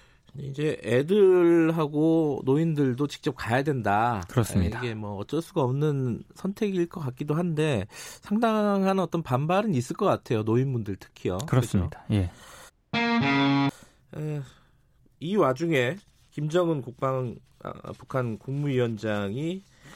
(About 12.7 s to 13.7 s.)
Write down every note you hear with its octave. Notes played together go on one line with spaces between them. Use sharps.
A#3
C#3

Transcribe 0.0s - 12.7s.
이제 애들하고 노인들도 직접 가야 된다. 그렇습니다. 이게 뭐 어쩔 수가 없는 선택일 것 같기도 한데 상당한 어떤 반발은 있을 것 같아요. 노인분들 특히요. 그렇습니다. 예.